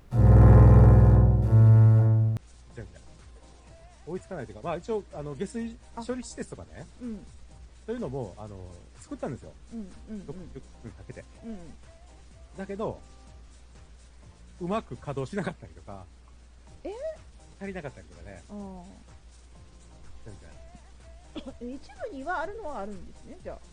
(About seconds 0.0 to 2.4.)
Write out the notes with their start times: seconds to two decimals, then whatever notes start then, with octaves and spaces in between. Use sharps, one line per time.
0.15 B1 G#2
1.45 A2